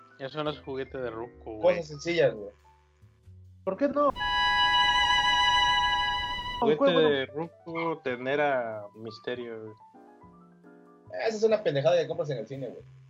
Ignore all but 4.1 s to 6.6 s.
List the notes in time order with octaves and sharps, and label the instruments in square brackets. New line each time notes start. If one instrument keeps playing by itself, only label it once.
[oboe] G#5 [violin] B5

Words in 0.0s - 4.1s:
Eso no es juguete de ruco, güey. Cosas sencillas, güey. ¿Por qué no?